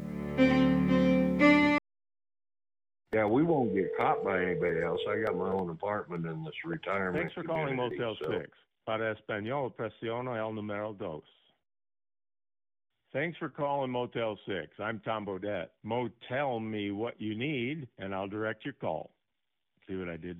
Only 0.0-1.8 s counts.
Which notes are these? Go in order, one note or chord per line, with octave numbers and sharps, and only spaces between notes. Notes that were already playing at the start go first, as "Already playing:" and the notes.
Already playing: D2 D3 F#3
C4
C4
D4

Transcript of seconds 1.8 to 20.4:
Yeah, we won't get caught by anybody else. I got my own apartment in this retirement. Thanks for calling Motel so- 6. Para español, presiona el número dos. Thanks for calling Motel 6. I'm Tom Bodett. Motel me what you need, and I'll direct your call. See what I did